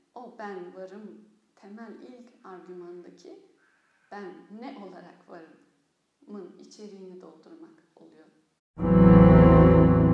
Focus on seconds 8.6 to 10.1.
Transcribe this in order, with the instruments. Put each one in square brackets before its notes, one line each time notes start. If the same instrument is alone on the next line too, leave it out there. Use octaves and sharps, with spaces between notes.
[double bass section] A1 E2 E3 F#3 C4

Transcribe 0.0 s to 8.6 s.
o ben varım temel ilk argümandaki ben ne olarak varımın içeriğini doldurmak oluyor